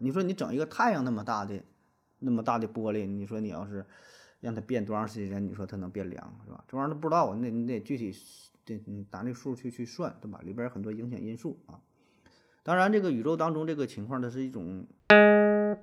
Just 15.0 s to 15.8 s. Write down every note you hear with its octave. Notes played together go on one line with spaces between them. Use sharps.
G#3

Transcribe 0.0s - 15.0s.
你说你整一个太阳那么大的那么大的玻璃，你说你要是让它变多长时间，你说它能变凉是吧？这玩意儿都不知道，那你得具体得拿那数去去算，对吧？里边很多影响因素啊。当然，这个宇宙当中这个情况，它是一种